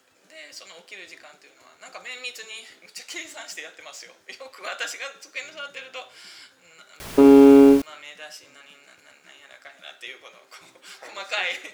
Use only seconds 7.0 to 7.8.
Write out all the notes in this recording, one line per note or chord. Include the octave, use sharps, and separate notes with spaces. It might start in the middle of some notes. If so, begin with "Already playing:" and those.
C#3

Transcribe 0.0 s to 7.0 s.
でその起きる時間っていうのはなんか綿密に めっちゃ計算してやってますよ よく私が机に座ってるとな